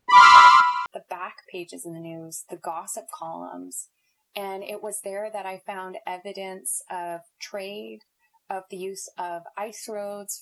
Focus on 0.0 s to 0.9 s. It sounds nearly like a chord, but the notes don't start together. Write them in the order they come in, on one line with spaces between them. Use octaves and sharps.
B5 D6 F6 C6 E6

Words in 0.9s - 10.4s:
the back pages in the news, the gossip columns, and it was there that I found evidence of trade, of the use of ice roads